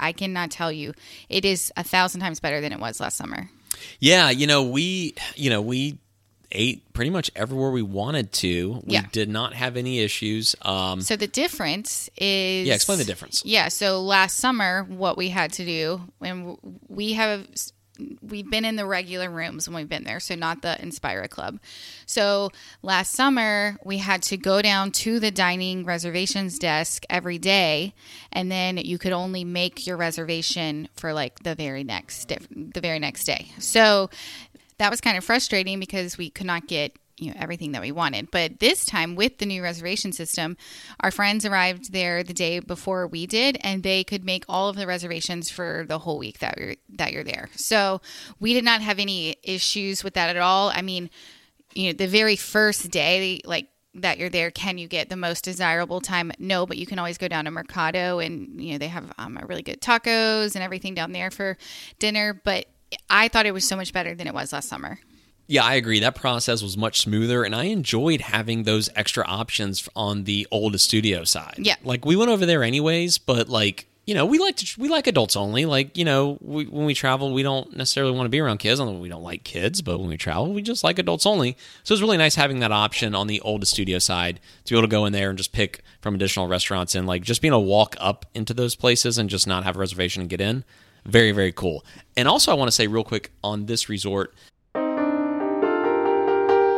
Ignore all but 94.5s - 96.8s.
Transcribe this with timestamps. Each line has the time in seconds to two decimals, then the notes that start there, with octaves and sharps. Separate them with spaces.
94.75 C4 D#4
94.97 D4
95.40 D#4 G4
95.62 F4 A4
95.84 G4 A#4
96.05 G4 A#4
96.27 G4 A#4
96.49 G4 A#4